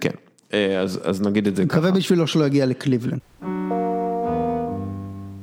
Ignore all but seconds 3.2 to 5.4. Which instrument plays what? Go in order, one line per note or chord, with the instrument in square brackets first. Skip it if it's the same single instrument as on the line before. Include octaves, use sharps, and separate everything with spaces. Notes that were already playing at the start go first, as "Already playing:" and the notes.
[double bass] F#3 D4
[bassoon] A#3
[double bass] E2 B3
G2